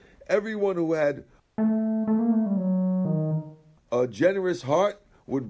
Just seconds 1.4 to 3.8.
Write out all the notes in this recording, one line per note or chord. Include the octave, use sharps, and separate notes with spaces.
A3
A3
A#3
A3
G3
F#3
D#3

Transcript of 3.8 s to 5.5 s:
a generous heart would